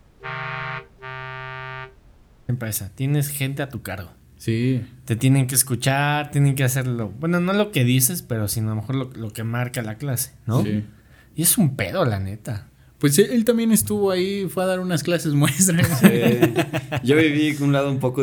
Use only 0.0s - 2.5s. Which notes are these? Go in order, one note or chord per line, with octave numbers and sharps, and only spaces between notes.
C3 D#3
C3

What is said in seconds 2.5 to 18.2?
empresa. Tienes gente a tu cargo. Sí. Te tienen que escuchar, tienen que hacerlo. Bueno, no lo que dices, pero sino a lo mejor lo, lo que marca la clase, ¿no? Sí. Y es un pedo, la neta. Pues él, él también estuvo ahí, fue a dar unas clases muestras. Eh, yo viví un lado un poco